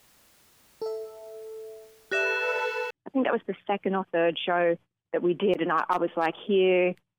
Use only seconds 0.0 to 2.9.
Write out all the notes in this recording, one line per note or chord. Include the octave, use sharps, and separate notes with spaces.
A4 E5
G4 A4 B4 D5 E5 F#6 A#6 E7